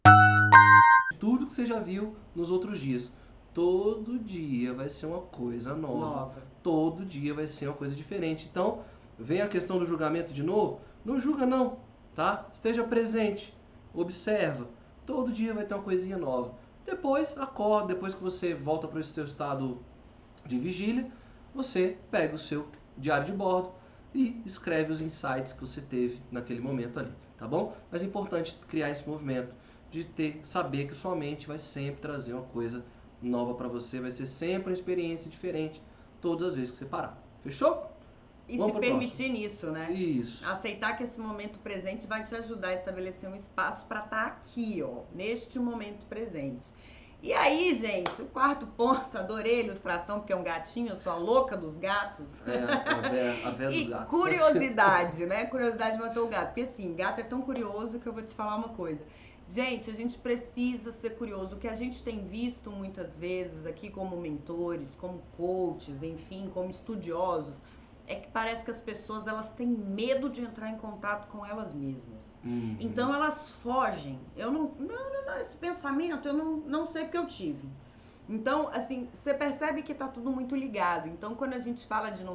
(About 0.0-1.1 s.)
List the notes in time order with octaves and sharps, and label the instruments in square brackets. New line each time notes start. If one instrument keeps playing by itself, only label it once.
[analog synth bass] G#2 [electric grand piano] F#5 E6 F#6
[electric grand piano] A#5 C6 G6